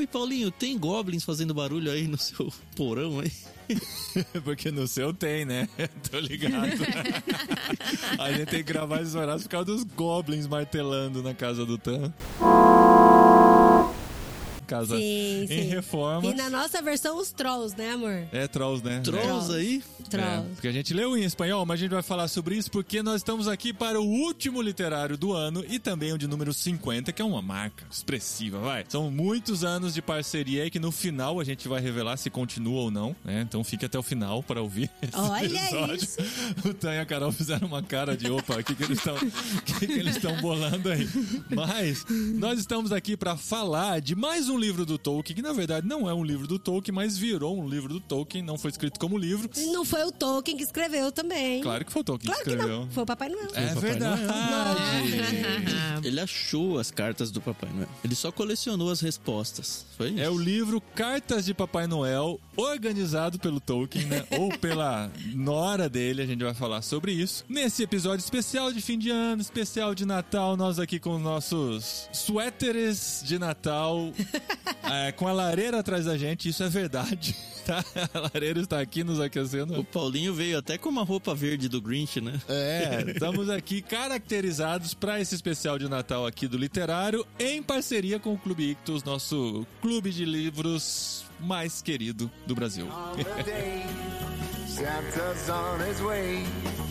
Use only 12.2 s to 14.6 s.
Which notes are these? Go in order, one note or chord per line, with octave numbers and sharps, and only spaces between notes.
F#3 A3 B3 E4 F4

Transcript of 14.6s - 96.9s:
Casa Sim, em sim. reforma. E na nossa versão, os trolls, né, amor? É trolls, né? Trolls aí? É, Trolls. porque a gente leu em espanhol, mas a gente vai falar sobre isso porque nós estamos aqui para o último literário do ano e também o de número 50, que é uma marca expressiva, vai. São muitos anos de parceria aí que no final a gente vai revelar se continua ou não, né? Então fique até o final para ouvir Olha episódio. Isso. O Tan e a Carol fizeram uma cara de opa, o que, que eles estão que, que eles estão bolando aí? Mas nós estamos aqui para falar de mais um livro do Tolkien, que na verdade não é um livro do Tolkien, mas virou um livro do Tolkien, não foi escrito como livro. Não foi o Tolkien que escreveu também. Claro que foi o Tolkien Claro que que escreveu. não. Foi o Papai Noel. É Papai verdade. Ele achou as cartas do Papai Noel. Ele só colecionou as respostas. Foi isso? É o livro Cartas de Papai Noel, organizado pelo Tolkien, né? Ou pela nora dele, a gente vai falar sobre isso. Nesse episódio especial de fim de ano, especial de Natal, nós aqui com os nossos suéteres de Natal, é, com a lareira atrás da gente, isso é verdade. Tá? A lareira está aqui nos aquecendo. O Paulinho veio até com uma roupa verde do Grinch, né? É, estamos aqui caracterizados para esse especial de Natal aqui do Literário, em parceria com o Clube Ictus, nosso clube de livros mais querido do Brasil. Santa's on his way.